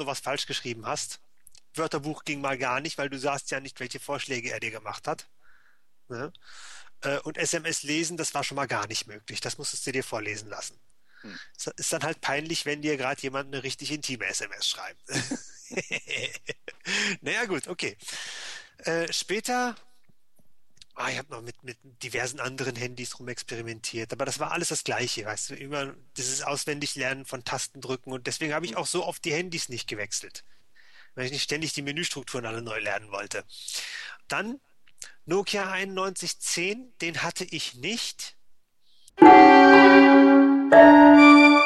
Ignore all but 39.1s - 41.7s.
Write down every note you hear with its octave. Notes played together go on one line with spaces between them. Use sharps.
C#4 D#4 G4 F#5
B5
D4 D5 E5 A#5
D6